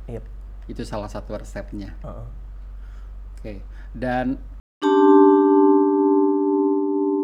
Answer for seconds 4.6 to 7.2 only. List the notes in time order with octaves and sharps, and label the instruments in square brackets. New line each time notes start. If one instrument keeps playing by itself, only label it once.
[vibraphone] C#4 D4 G4 A5 C6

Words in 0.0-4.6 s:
iya itu salah satu resepnya. Heeh. Oke, dan